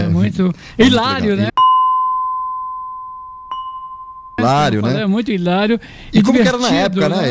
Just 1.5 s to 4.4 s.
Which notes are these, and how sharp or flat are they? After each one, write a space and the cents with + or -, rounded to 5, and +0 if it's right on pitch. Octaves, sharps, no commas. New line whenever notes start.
C6 -35
C6 -15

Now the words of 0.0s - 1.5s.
é, muito hilário, né?